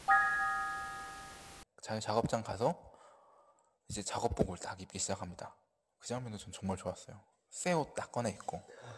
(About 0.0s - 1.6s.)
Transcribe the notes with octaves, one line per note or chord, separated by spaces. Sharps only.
G5 D#6 F6 G#6 A#6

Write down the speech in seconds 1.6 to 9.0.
자기 작업장 가서 이제 작업복을 딱 입기 시작합니다 그 장면도 전 정말 좋았어요 새 옷 딱 꺼내 입고